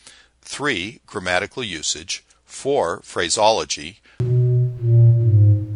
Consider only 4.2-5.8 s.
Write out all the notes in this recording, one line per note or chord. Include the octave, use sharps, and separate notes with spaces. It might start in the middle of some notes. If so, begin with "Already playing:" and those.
Already playing: B2
A#2
G#2